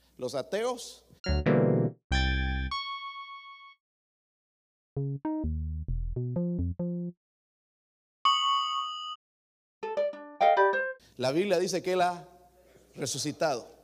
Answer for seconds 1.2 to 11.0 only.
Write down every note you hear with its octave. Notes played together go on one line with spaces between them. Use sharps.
D2 F#3 F6
B2 D3 E3 G3 A#3 C4
C2 G5 G#6 A6
C#6
C#3
D#4
D#2
E1
B2
F3
F2
F3
C#6 D#6 F#7
A4
D5
D4
A4 D#5 F5 G5
G4 D5 B5
C5